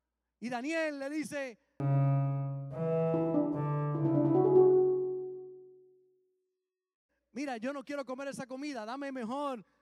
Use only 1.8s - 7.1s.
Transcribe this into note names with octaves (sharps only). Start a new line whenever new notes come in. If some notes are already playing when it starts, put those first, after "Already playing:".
Already playing: C#3 D4
E3
E4
D4
D3
C#3 E4
E4
D4
E4
F#4
G#4
F#4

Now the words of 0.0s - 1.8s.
Y Daniel le dice,